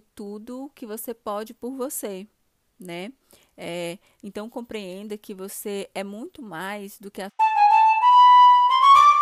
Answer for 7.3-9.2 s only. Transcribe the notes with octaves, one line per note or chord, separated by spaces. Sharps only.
A5
G#5
A5
B5
C6
C#6
D6